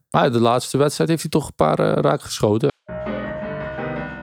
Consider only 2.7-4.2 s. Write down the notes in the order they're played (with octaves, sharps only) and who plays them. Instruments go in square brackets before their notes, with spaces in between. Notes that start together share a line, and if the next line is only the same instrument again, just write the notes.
[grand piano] B1 [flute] D#5
[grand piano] B2 G#3 D4 [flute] C5
[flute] D5
[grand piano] G1 [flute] D#5
[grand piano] G2 D3
C2
C3 D#3 B3
[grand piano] C2 [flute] D5